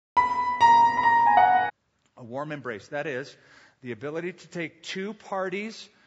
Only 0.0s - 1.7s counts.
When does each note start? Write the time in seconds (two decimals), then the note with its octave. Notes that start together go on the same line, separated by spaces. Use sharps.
0.17 B5
0.61 A#5
0.97 B5
1.03 A#5
1.26 G#5
1.37 F#5